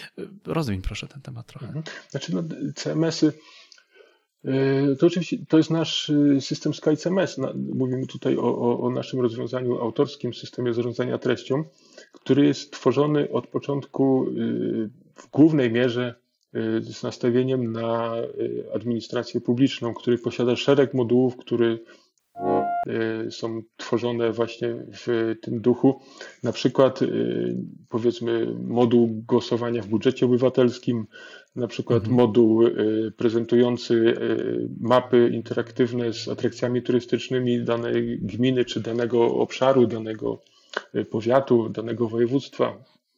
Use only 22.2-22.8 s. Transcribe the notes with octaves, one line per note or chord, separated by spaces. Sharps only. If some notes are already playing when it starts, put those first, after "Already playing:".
G#2 D#3 G#3 C#4 F#4 F5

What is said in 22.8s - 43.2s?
y, są tworzone właśnie w tym duchu. Na przykład powiedzmy moduł głosowania w budżecie obywatelskim, na przykład mhm. moduł prezentujący mapy interaktywne z atrakcjami turystycznymi danej gminy czy danego obszaru, danego powiatu, danego województwa